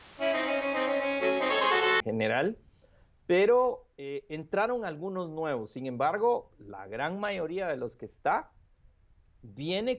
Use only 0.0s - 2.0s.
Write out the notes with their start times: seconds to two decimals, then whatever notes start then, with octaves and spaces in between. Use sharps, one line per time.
0.20 C#4 E4
0.33 C4 D#4
0.47 C#4
0.61 C#4
0.73 C4 D#4
0.88 C#4
1.00 C#4
1.21 F#3 A3 C#4
1.41 C4 D#4
1.50 A4 C#5
1.61 G#4 C5
1.70 F#4 A4
1.81 F#4 A4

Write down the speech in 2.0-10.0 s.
general pero eh, entraron algunos nuevos. Sin embargo, la gran mayoría de los que está viene